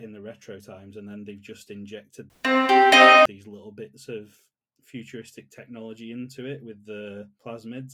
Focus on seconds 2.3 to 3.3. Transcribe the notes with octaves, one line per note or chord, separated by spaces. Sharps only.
C4
G4
C4 D#4 D#5